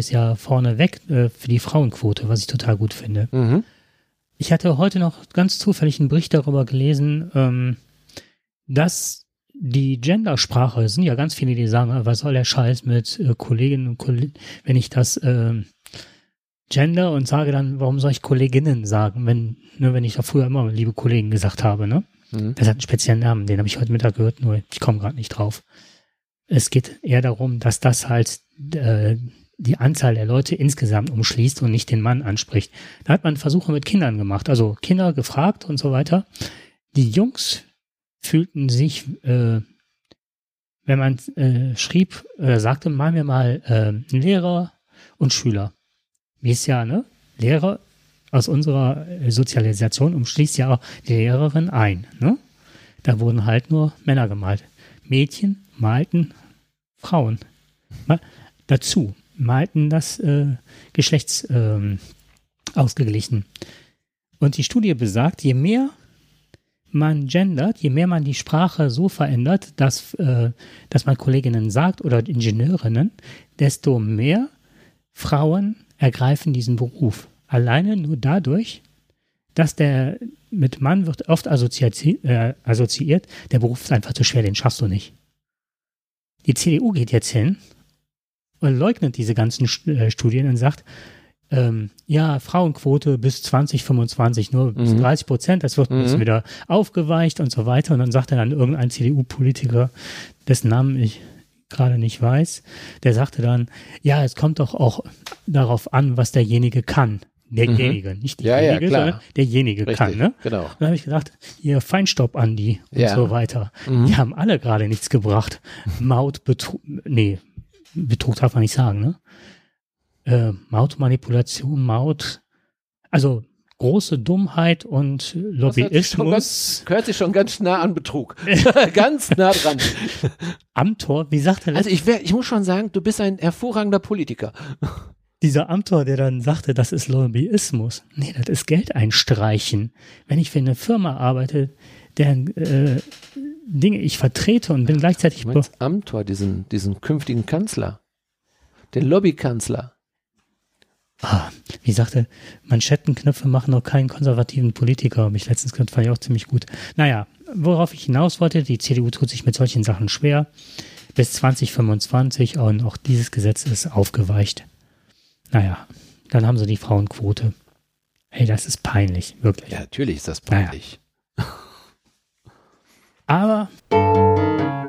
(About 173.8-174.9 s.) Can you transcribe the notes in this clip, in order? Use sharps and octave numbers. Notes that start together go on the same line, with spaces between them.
G2 A4
G2
D#3
C#3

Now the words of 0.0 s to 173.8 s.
ist ja vorne weg äh, für die Frauenquote, was ich total gut finde. Mhm. Ich hatte heute noch ganz zufällig einen Bericht darüber gelesen, ähm, dass die Gendersprache, es sind ja ganz viele, die sagen, was soll der Scheiß mit äh, Kolleginnen und Kollegen, wenn ich das äh, Gender und sage dann, warum soll ich Kolleginnen sagen, wenn, ne, wenn ich da früher immer liebe Kollegen gesagt habe, ne? Mhm. Das hat einen speziellen Namen, den habe ich heute Mittag gehört, nur ich komme gerade nicht drauf. Es geht eher darum, dass das halt äh, die Anzahl der Leute insgesamt umschließt und nicht den Mann anspricht. Da hat man Versuche mit Kindern gemacht, also Kinder gefragt und so weiter. Die Jungs fühlten sich, äh, wenn man äh, schrieb, äh, sagte, mal mir mal äh, Lehrer und Schüler. Wie ist ja, ne? Lehrer aus unserer äh, Sozialisation umschließt ja auch die Lehrerin ein, ne? Da wurden halt nur Männer gemalt. Mädchen malten Frauen. Mal, dazu malten das äh, Geschlechts äh, ausgeglichen. Und die Studie besagt, je mehr man gendert, je mehr man die Sprache so verändert, dass, äh, dass man Kolleginnen sagt oder Ingenieurinnen, desto mehr Frauen ergreifen diesen Beruf. Alleine nur dadurch, dass der mit Mann wird oft assoziiert, äh, assoziiert, der Beruf ist einfach zu schwer, den schaffst du nicht. Die CDU geht jetzt hin und leugnet diese ganzen äh, Studien und sagt, ähm, ja, Frauenquote bis 2025 nur bis 30 mhm. Prozent, das wird mhm. wieder aufgeweicht und so weiter. Und dann sagt er dann irgendein CDU-Politiker, dessen Namen ich gerade nicht weiß, der sagte dann, ja, es kommt doch auch darauf an, was derjenige kann. Derjenige, mhm. nicht derjenige, ja, ja, sondern derjenige Richtig, kann. Ne? Genau. Und dann habe ich gedacht, ihr Feinstaub, Andi und ja. so weiter. Mhm. Die haben alle gerade nichts gebracht. Maut, Betrug, nee, Betrug darf man nicht sagen, ne? Äh, Mautmanipulation, Maut, also große Dummheit und Lobbyismus. Hört sich schon ganz nah an Betrug. ganz nah dran. Amtor, wie sagt er das? Also ich, wär, ich muss schon sagen, du bist ein hervorragender Politiker. Dieser Amtor, der dann sagte, das ist Lobbyismus. Nee, das ist Geld einstreichen. Wenn ich für eine Firma arbeite, deren äh, Dinge ich vertrete und bin gleichzeitig... Du meinst Amtor, diesen, diesen künftigen Kanzler. Den Lobbykanzler. Ah, wie sagte, Manschettenknöpfe machen auch keinen konservativen Politiker, habe ich letztens gehört, fand ich auch ziemlich gut. Naja, worauf ich hinaus wollte, die CDU tut sich mit solchen Sachen schwer. Bis 2025 und auch dieses Gesetz ist aufgeweicht. Naja, dann haben sie die Frauenquote. Hey, das ist peinlich, wirklich. Ja, natürlich ist das peinlich. Naja. Aber